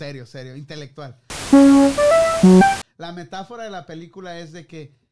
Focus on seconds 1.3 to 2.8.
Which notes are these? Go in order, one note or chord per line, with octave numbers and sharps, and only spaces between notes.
C#4
D5
E5
F#3
G5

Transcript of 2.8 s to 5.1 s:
La metáfora de la película es de que